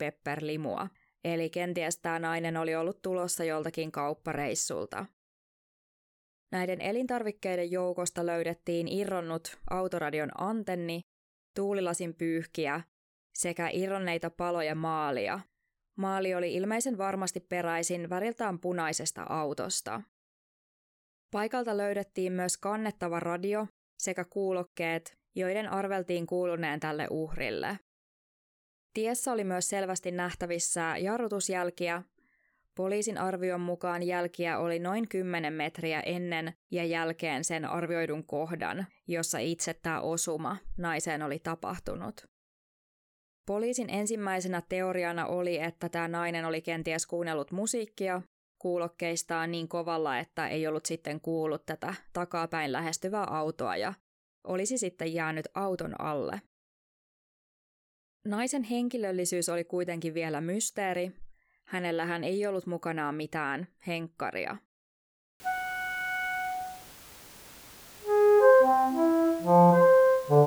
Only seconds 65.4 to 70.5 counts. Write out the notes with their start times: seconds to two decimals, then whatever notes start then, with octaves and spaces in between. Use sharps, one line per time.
65.46 F#5
68.02 G#4
68.40 C5
68.63 C4
68.93 E4
69.42 F3
69.71 C5
70.30 D3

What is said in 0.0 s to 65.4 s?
Pepper limua. Eli kenties tämä nainen oli ollut tulossa joltakin kauppareissulta. Näiden elintarvikkeiden joukosta löydettiin irronnut autoradion antenni, tuulilasin pyyhkiä sekä irronneita paloja maalia. Maali oli ilmeisen varmasti peräisin väriltään punaisesta autosta. Paikalta löydettiin myös kannettava radio sekä kuulokkeet, joiden arveltiin kuuluneen tälle uhrille. Tiessä oli myös selvästi nähtävissä jarrutusjälkiä. Poliisin arvion mukaan jälkiä oli noin 10 metriä ennen ja jälkeen sen arvioidun kohdan, jossa itse tämä osuma naiseen oli tapahtunut. Poliisin ensimmäisenä teoriana oli, että tämä nainen oli kenties kuunnellut musiikkia kuulokkeistaan niin kovalla, että ei ollut sitten kuullut tätä takapäin lähestyvää autoa ja olisi sitten jäänyt auton alle. Naisen henkilöllisyys oli kuitenkin vielä mysteeri. Hänellähän ei ollut mukanaan mitään henkkaria.